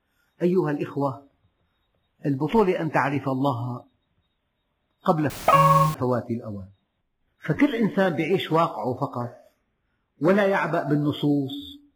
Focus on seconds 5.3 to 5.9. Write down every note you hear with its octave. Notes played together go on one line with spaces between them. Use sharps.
D#5
D#3 C#5